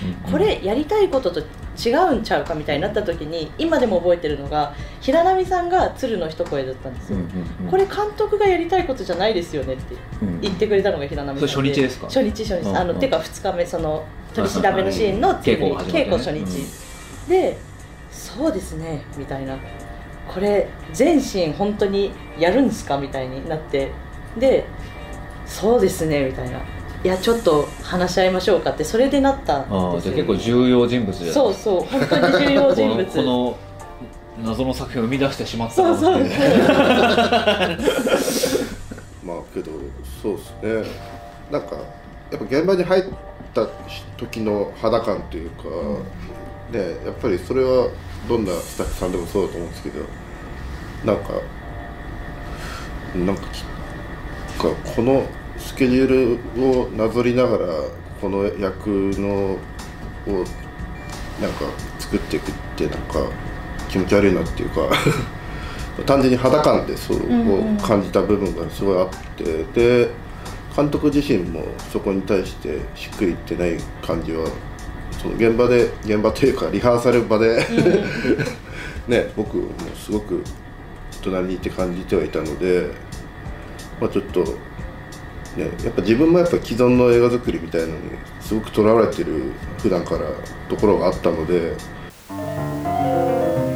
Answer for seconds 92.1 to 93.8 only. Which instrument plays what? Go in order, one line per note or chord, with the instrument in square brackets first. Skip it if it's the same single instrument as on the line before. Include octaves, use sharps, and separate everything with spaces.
[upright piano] G2
[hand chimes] D#5
[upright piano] D3
[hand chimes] E5
[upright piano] D2
D3
[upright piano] F#2 [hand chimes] F5
[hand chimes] F#5
[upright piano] C#3
[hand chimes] C5
[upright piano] F3 [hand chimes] B4
[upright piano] A#3 [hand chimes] C5
[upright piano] E2 [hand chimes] D#5
[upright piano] C3